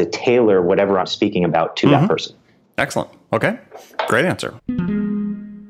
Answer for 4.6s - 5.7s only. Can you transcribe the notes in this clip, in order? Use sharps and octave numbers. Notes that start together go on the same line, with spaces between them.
B3
F3
G#3